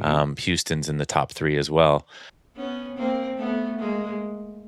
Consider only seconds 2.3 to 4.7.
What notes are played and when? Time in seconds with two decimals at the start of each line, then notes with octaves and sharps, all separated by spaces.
2.56 B3 C#4
2.97 A#3 C4
3.38 A3 B3
3.79 G#3 A#3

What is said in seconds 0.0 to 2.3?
um, houston's in the top three as well